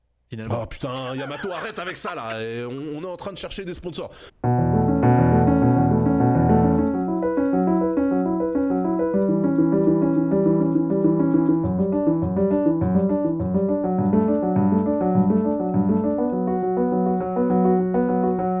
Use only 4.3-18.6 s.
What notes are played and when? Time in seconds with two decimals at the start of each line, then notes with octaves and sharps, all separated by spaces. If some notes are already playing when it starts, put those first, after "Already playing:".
4.44 B2
4.58 E2
4.73 A3
4.88 C#4
5.03 B2
5.18 E2
5.32 A3
5.47 C#4
5.62 B2
5.76 E2
5.91 A3
6.06 C#4
6.20 B2
6.35 E2
6.49 A3
6.64 C#4
6.78 C#4
6.94 F#3
7.08 E4
7.22 B4
7.37 C#4
7.53 F#3
7.67 E4
7.81 B4
7.97 C#4
8.11 F#3
8.25 E4
8.40 B4
8.55 C#4
8.70 F#3
8.84 E4
8.99 B4
9.14 G3
9.29 E3
9.44 C#4
9.58 E3
9.72 G3
9.87 E3
10.02 C#4
10.16 E3
10.31 G3
10.46 E3
10.60 C#4
10.75 E3
10.90 G3
11.04 E3
11.19 C#4
11.34 E3
11.49 E3
11.64 F#2
11.78 G3
11.92 D4
12.07 E3
12.22 F#2
12.36 G3
12.51 D4
12.66 E3
12.81 F#2
12.95 G3
13.09 D4
13.25 E3
13.40 F#2
13.54 G3
13.69 D4
13.84 F#3
13.99 G2
14.13 A3
14.28 D4
14.42 F#3
14.56 G2
14.72 A3
14.86 D4
15.01 F#3
15.15 G2
15.30 A3
15.45 D4
15.60 F#3
15.74 G2
15.89 A3
16.04 D4
16.18 B3
16.32 F#3
16.47 F#4
16.63 F#3
16.77 B3
16.92 F#3
17.06 F#4
17.20 F#3
17.36 B3
17.50 F#3
17.65 F#4
17.79 F#3
17.94 B3
18.09 F#3
18.23 F#4
18.39 F#3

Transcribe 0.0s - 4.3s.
finalement. Ah putain, Yamato, arrête avec ça là. Et on, on est en train de chercher des sponsors.